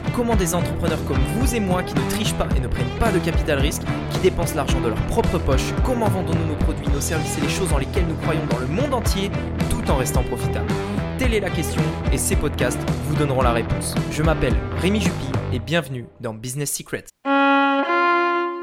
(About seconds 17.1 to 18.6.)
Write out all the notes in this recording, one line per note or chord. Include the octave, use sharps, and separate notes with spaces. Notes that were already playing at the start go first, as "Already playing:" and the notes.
C#4
F4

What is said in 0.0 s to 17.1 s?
Comment des entrepreneurs comme vous et moi qui ne trichent pas et ne prennent pas de capital risque, qui dépensent l'argent de leur propre poche, comment vendons-nous nos produits, nos services et les choses dans lesquelles nous croyons dans le monde entier tout en restant profitables? Telle est la question et ces podcasts vous donneront la réponse. Je m'appelle Rémi Jupy et bienvenue dans Business Secrets.